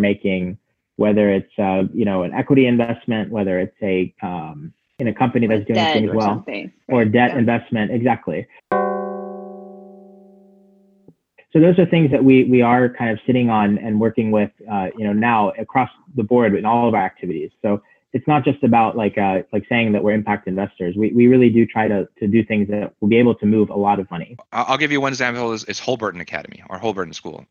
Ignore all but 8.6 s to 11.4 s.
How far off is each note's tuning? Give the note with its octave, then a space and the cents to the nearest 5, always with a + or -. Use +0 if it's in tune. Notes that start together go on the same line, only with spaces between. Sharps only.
G3 +15 F#4 +0 C5 -40